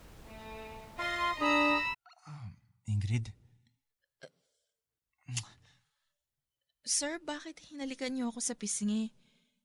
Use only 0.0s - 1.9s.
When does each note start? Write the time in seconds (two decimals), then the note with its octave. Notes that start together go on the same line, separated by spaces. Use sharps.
0.25 A3
0.99 F4 D#5 F5 C6
1.41 D4 G#4 A#5 B5 E6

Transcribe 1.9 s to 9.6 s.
Ingrid, Sir, bakit hinalikan niyo ako sa pisngi?